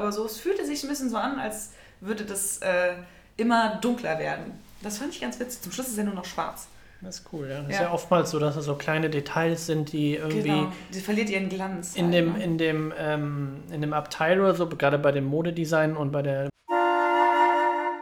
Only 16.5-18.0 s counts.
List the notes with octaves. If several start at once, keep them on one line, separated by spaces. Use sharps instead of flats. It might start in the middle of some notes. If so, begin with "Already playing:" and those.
D4 F4 A#5